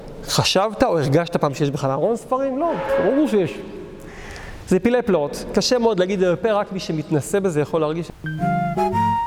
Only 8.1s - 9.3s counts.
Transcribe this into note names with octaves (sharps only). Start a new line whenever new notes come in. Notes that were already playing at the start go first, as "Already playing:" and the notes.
D#3 G6
D3 F3 G3 F5
G3 F#4 E5 G#5
G#2 F3 A3 A#5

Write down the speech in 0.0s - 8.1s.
חשבת או הרגשת פעם שיש בכלל ארון ספרים? לא, ברור שיש. זה פילי פלאות, קשה מאוד להגיד את זה בפה, רק מי שמתנסה בזה יכול להרגיש